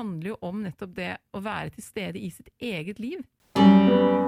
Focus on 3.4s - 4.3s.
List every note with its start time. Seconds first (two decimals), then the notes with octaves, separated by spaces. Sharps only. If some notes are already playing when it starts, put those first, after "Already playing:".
3.55 F#2 G3
3.87 B3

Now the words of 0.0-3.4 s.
handler jo om nettopp det å være til stede i sitt eget liv.